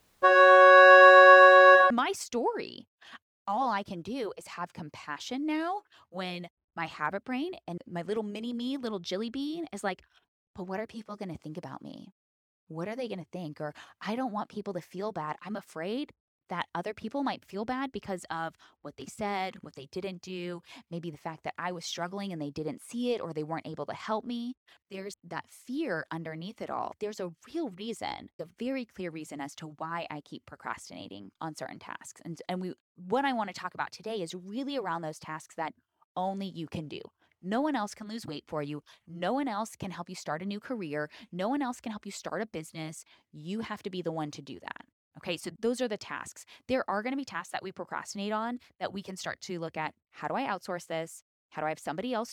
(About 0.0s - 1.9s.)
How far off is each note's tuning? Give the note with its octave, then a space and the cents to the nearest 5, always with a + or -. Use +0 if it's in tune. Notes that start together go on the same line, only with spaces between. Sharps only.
F#4 +10 C#5 +0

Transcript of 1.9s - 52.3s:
my story. All I can do is have compassion now when my habit brain and my little mini me, little jelly bean is like, but what are people going to think about me? What are they going to think? Or I don't want people to feel bad. I'm afraid that other people might feel bad because of what they said, what they didn't do, maybe the fact that I was struggling and they didn't see it or they weren't able to help me. There's that fear underneath it all. There's a real reason, a very clear reason as to why I keep procrastinating on certain tasks. And and we what I want to talk about today is really around those tasks that only you can do. No one else can lose weight for you. No one else can help you start a new career. No one else can help you start a business. You have to be the one to do that. Okay, so those are the tasks. There are going to be tasks that we procrastinate on that we can start to look at how do I outsource this? How do I have somebody else